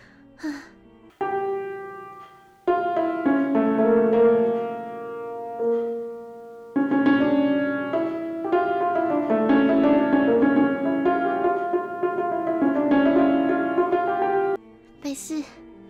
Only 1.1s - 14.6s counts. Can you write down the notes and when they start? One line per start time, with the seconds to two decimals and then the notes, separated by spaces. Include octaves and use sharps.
1.21 G4
2.67 F4
2.96 E4
3.26 C#4
3.55 A3
3.78 A3
3.84 A#3
4.13 A#3
5.59 A#3
6.76 C#4
6.91 C#4
7.06 C#4
7.20 D4
7.93 E4
8.44 G4
8.52 F4
8.81 F4
8.95 E4
9.10 D4
9.30 A3
9.49 C#4
9.69 E4
9.83 D4
9.99 D4
10.13 C#4
10.27 A#3
10.42 C#4
10.56 C#4
10.85 E4
11.05 F4
11.25 G4
11.44 F4
11.73 F4
12.03 F4
12.18 F4
12.31 E4
12.47 E4
12.62 C#4
12.75 D4
12.91 C#4
13.05 E4
13.16 F4
13.19 E4
13.49 F4
13.78 F4
13.92 F4
14.07 G4
14.22 G4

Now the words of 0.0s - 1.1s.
啊，